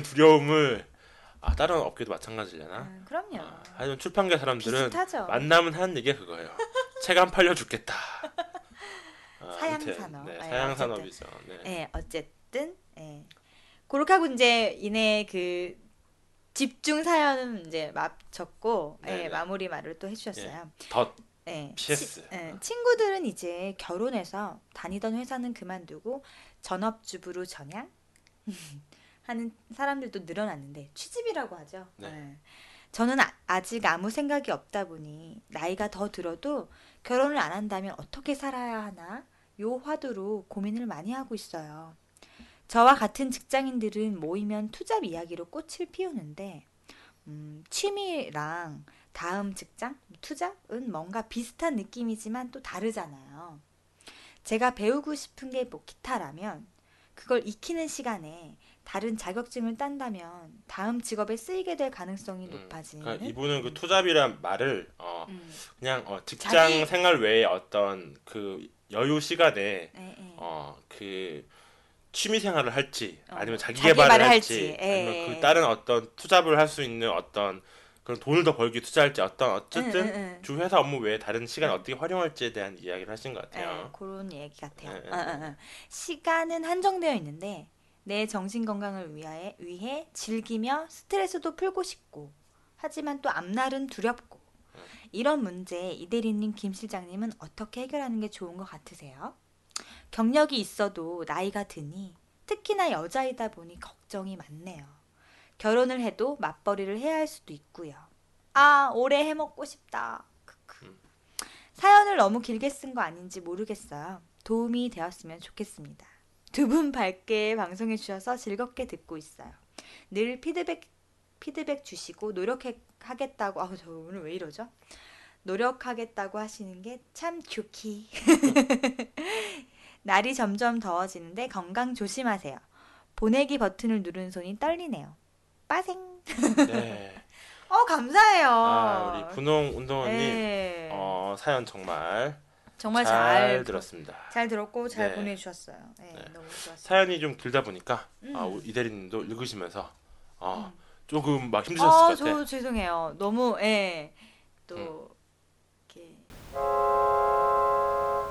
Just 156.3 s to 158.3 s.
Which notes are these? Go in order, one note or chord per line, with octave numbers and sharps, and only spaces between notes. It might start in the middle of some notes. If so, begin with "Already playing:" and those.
G#4 C5 C#5 E5 F5